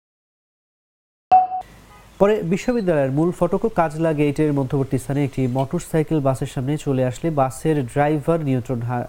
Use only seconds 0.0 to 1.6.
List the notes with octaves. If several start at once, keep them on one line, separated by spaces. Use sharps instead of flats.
F#5